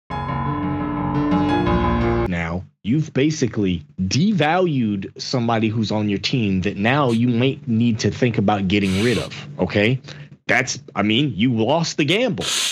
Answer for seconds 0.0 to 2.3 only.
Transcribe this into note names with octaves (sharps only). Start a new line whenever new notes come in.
F#1 G#5
F#1
D3
F#2
F#1
F#1
D3
F#2
A#2 G#5
A#1
A#1
A#2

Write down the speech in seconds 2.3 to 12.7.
now you've basically devalued somebody who's on your team that now you might need to think about getting rid of. Okay, that's. I mean, you lost the gamble.